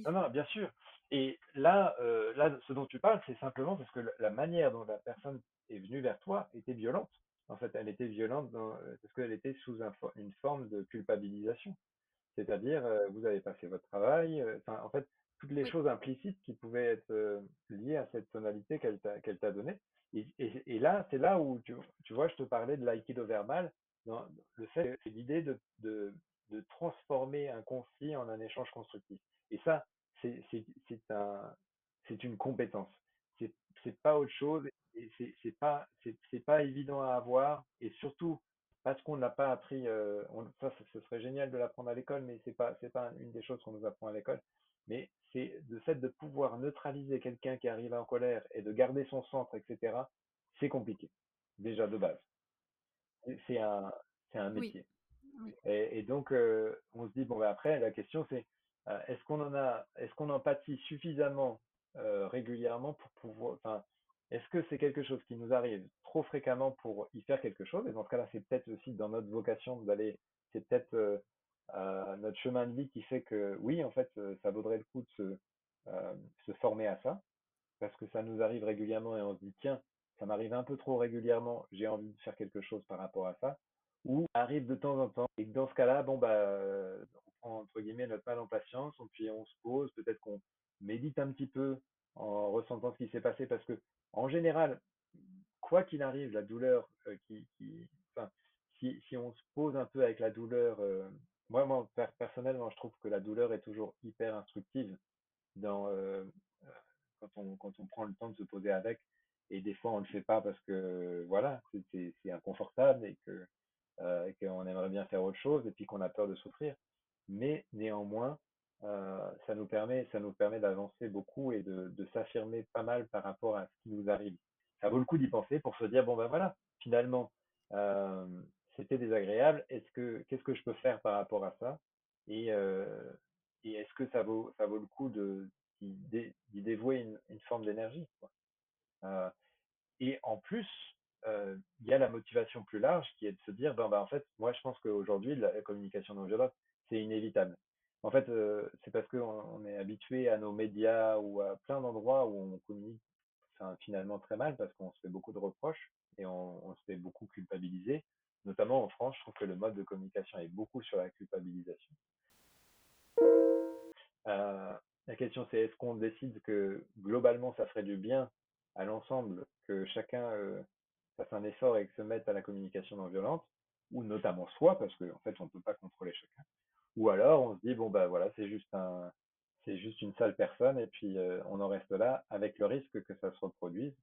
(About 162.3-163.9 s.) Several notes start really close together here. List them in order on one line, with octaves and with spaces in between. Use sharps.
A#4 E4 C5